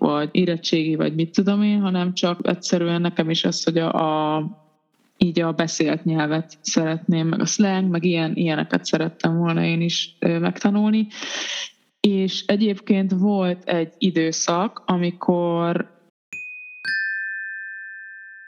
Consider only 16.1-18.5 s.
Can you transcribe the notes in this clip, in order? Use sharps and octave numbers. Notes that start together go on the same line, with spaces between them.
D#7
G6 A6